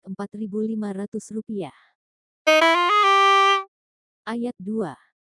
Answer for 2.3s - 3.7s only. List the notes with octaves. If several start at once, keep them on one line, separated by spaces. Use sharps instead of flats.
D#4
E4
F4
G#4
G4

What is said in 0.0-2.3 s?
Rp4.500.